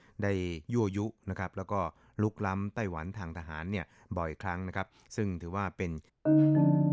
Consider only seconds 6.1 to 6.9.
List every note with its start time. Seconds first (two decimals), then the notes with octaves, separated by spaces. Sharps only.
6.25 D3 D#4
6.55 F3 C4 D4